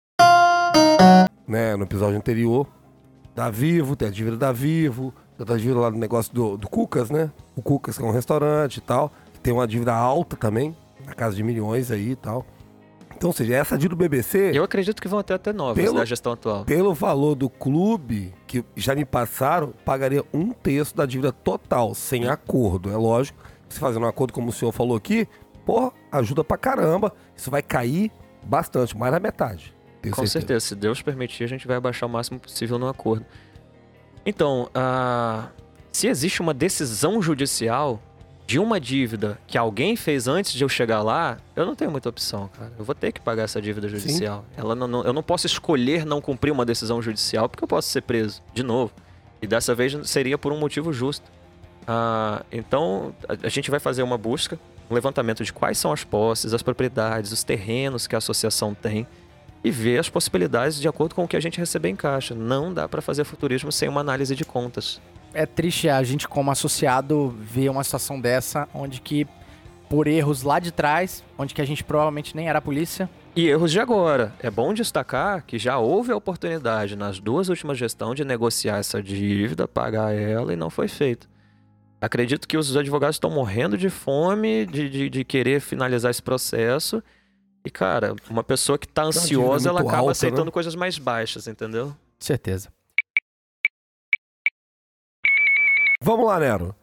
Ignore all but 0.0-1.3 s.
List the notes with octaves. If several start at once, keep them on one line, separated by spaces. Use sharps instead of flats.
F4
D#4
F#3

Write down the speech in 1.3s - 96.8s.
né, no episódio anterior. Da Vivo, tem a dívida da Vivo, tem a dívida lá do negócio do, do Cucas, né? O Cucas, que é um restaurante e tal. Tem uma dívida alta também, na casa de milhões aí e tal. Então, ou seja, essa dívida do BBC. Eu acredito que vão até até novas pelo, da gestão atual. Pelo valor do clube, que já me passaram, pagaria um terço da dívida total, sem acordo. É lógico, se fazendo um acordo, como o senhor falou aqui, porra, ajuda pra caramba. Isso vai cair bastante, mais da metade. Com certeza. certeza. se Deus permitir, a gente vai abaixar o máximo possível no acordo. Então, uh, se existe uma decisão judicial de uma dívida que alguém fez antes de eu chegar lá, eu não tenho muita opção, cara. Eu vou ter que pagar essa dívida judicial. Ela não, não, eu não posso escolher não cumprir uma decisão judicial porque eu posso ser preso de novo. E dessa vez seria por um motivo justo. Ah, então, a, a gente vai fazer uma busca, um levantamento de quais são as posses, as propriedades, os terrenos que a associação tem e ver as possibilidades de acordo com o que a gente receber em caixa. Não dá para fazer futurismo sem uma análise de contas é triste a gente, como associado, ver uma situação dessa, onde que, por erros lá de trás, onde que a gente provavelmente nem era polícia. E erros de agora. É bom destacar que já houve a oportunidade nas duas últimas gestões de negociar essa dívida, pagar ela e não foi feito. Acredito que os advogados estão morrendo de fome de, de, de querer finalizar esse processo E, cara, uma pessoa que tá dívida ansiosa, ela acaba alta, aceitando né? coisas mais baixas, entendeu? Certeza. Vamos lá, Nero.